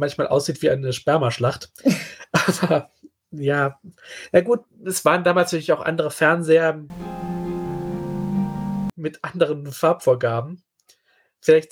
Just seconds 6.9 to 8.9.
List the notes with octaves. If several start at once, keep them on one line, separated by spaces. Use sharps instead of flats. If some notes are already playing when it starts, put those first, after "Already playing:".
Already playing: F3
G#3 C4 F4 G#4
F3
G#3 C4 F4 G#4
D3
G3 A#3
D3
G3 A#3
A#3